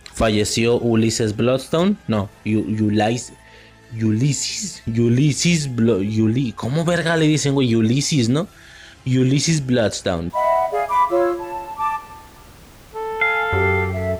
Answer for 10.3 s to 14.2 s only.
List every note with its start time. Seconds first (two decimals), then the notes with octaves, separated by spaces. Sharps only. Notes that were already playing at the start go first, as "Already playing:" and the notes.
10.34 D#5 E5 F#5 B5
10.71 G#4 D5 F5
10.89 B5 D6
11.10 F4 C#5 E6
11.39 A5
11.78 A5 D6
12.95 A4
13.21 F5 G#5
13.53 F#2 G4
13.93 A4 E5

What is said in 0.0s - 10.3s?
Falleció Ulises Bloodstone. No, Ulises. Blo- Uli- ¿Cómo verga le dicen, güey? Ulysses, ¿no? Ulysses Bloodstone.